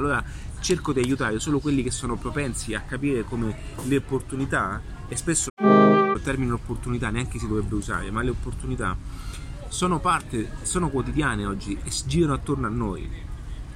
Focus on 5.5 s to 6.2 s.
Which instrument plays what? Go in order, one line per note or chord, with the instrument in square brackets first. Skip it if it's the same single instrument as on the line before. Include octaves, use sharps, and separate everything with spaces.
[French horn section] C3 D#3 G#3 [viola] G4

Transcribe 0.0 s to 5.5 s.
Allora cerco di aiutare solo quelli che sono propensi a capire come le opportunità, e spesso